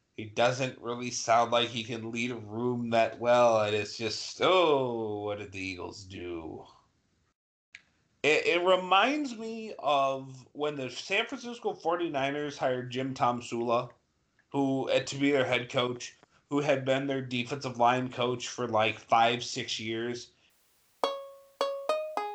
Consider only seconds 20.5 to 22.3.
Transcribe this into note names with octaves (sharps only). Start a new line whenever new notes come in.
C#5
C#5
D#5
G#4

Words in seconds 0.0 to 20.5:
he doesn't really sound like he can lead a room that well and it's just oh what did the eagles do? It, it reminds me of when the san francisco 49ers hired jim tomsula who uh, to be their head coach who had been their defensive line coach for like five six years